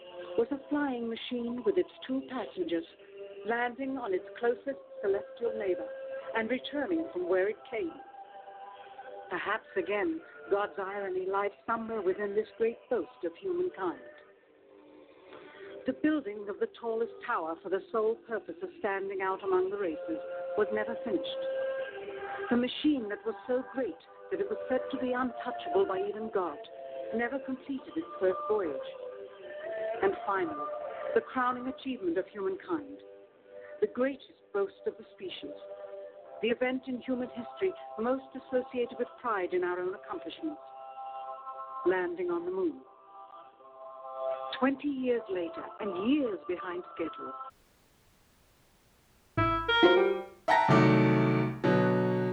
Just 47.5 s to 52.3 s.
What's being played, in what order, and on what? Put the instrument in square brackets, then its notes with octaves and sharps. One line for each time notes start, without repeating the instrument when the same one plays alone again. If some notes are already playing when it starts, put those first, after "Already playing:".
[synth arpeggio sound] G#1 [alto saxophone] E4
[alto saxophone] A#4
[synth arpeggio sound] F4 F#4 C5
[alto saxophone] G3
[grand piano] E5 F#5 G5 A5 A#5 A#6
C2 D#3 F#3 A3 D6
B2 D3 F#3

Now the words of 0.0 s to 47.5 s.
was a flying machine with its two passengers landing on its closest celestial neighbor and returning from where it came. Perhaps again, God's irony lies somewhere within this great boast of humankind. The building of the tallest tower for the sole purpose of standing out among the races was never finished. The machine that was so great that it was said to be untouchable by even God never completed its first voyage. And finally, the crowning achievement of humankind, the greatest boast of the species, the event in human history most associated with pride in our own accomplishments landing on the moon. Twenty years later, and years behind schedule,